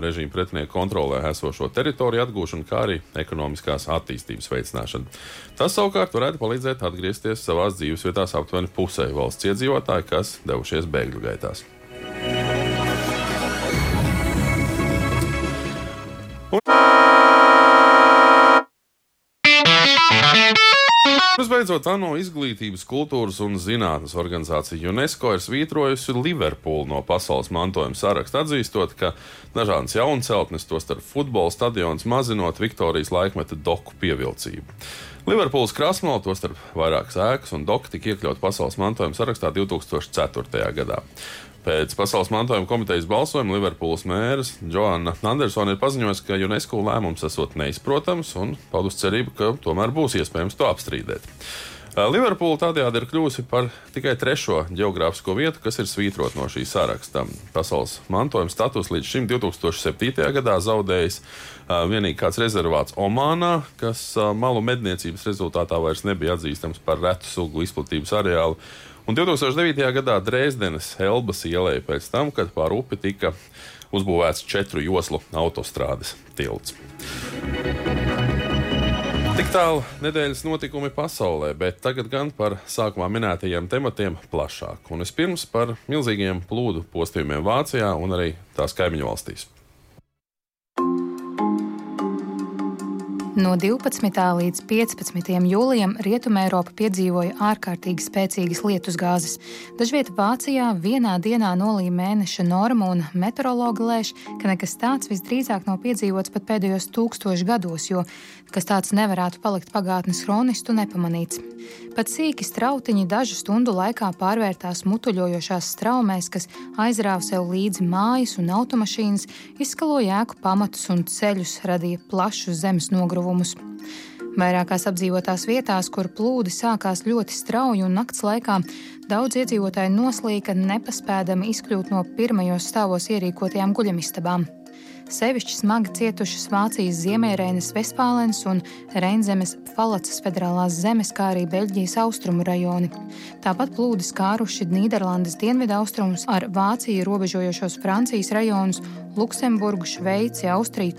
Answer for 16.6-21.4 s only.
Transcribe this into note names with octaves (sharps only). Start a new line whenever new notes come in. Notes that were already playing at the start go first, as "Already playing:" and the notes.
C4 C#4 E4 A#4 D#5
D4
E3
C#4
E4
A2
D3
A3
A4
C#5
A#5
C#4
F#4